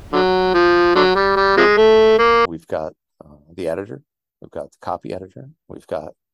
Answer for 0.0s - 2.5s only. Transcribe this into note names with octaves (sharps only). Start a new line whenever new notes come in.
D3 F#3
F3
D3 F#3
G3
G3
C3 F3 G#3
A3
A#3